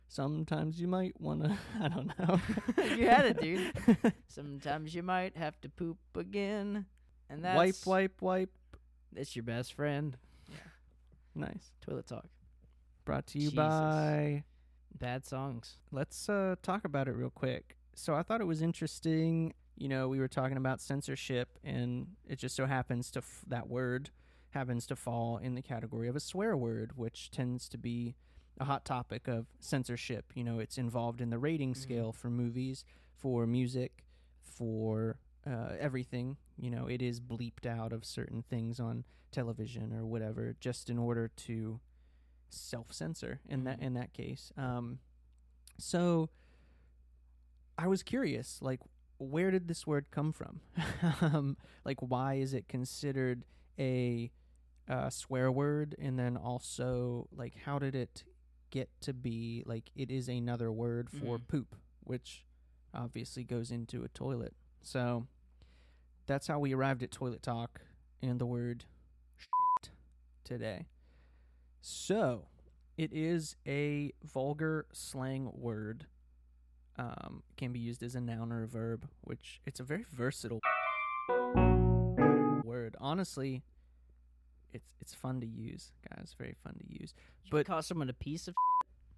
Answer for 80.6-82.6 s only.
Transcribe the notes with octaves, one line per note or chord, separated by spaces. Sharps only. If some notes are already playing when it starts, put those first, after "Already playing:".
D#5 E5 F#5 C#6 D6 E6
C6 D6
F#3 B3 B4
A#1 F#3
B2 D3 D#3 G#4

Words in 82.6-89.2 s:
word. Honestly, it's it's fun to use, guys. Very fun to use. You But- call someone a piece of shit.